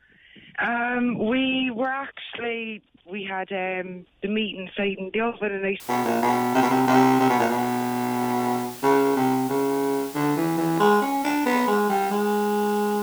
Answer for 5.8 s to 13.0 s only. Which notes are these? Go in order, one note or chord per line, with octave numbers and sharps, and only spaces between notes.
B2
A#2
B2
C3
B2
C3
C3
C3
B2
A#2
B2
C#3
C3
C#3
D3
E3
E3
G#3
C#4
D4
B3
G#3
G3
G#3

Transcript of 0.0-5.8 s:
Um, we were actually, we had um, the meeting inside in the oven, and I